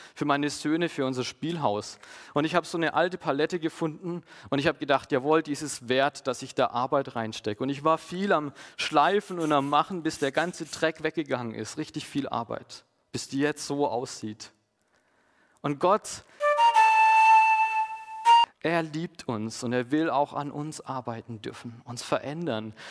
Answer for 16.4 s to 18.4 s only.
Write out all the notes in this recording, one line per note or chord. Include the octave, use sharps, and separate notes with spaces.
D5
A#5
A5
A#5